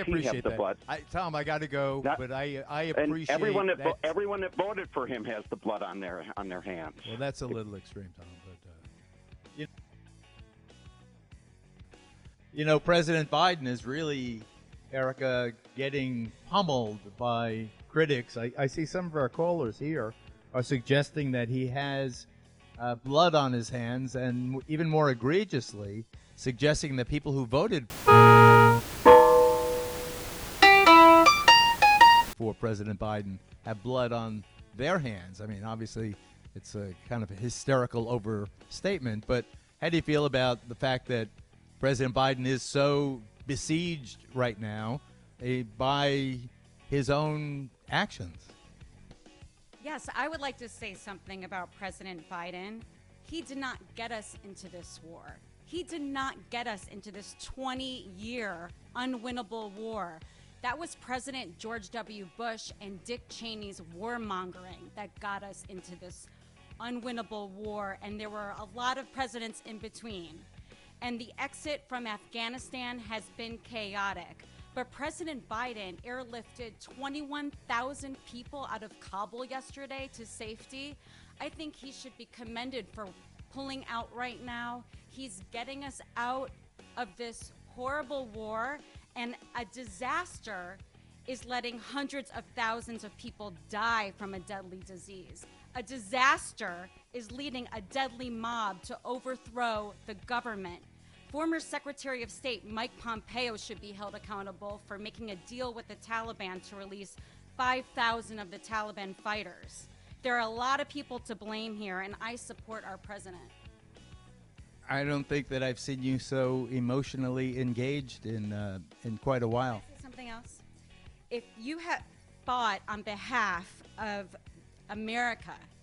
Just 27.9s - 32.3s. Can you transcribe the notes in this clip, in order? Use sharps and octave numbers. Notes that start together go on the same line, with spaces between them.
A#2 G#4 A#4
E4 B4 D#5 A5 C6 D6
G4
E4
D6
A#5
G#5
A#5